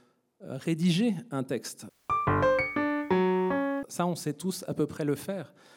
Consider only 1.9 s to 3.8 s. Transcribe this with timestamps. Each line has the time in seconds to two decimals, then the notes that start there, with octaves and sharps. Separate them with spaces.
2.10 D6
2.27 G1
2.42 C5
2.59 C#7
2.76 D4
3.10 F#3
3.50 C#4